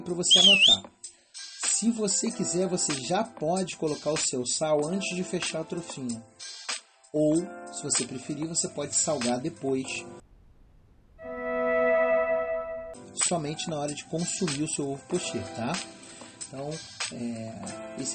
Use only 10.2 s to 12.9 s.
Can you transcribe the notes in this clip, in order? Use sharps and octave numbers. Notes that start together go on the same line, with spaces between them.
B3 E5